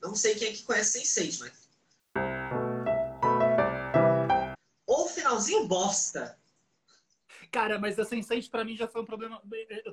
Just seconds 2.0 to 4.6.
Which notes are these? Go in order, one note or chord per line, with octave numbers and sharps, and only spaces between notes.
C2
B2 A3
C2 E5
B2 A3 B5
E5
C2 D5
C3 E3 G3 E5
C2 G5